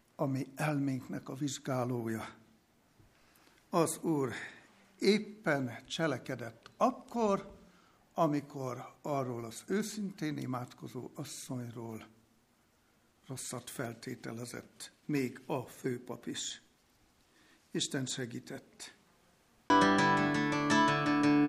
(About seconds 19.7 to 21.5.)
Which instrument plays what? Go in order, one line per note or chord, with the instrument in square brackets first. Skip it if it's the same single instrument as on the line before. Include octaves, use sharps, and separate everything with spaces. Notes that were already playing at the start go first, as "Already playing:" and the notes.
Already playing: [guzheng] G2 B3 D4 E4 G4 B4
G3
D3 E4
A3
A3
D4
A3 E4 A4
D3
D3
D3